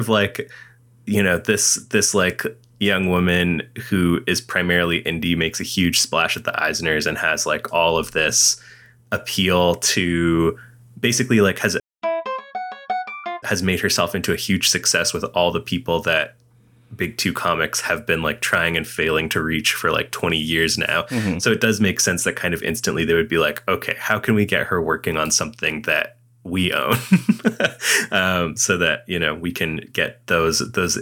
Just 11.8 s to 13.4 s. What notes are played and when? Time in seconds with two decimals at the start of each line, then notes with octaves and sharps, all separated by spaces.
12.03 E4
12.26 C5
12.38 C#5
12.55 F#5
12.72 C#5
12.90 F#5
13.07 D6
13.26 F4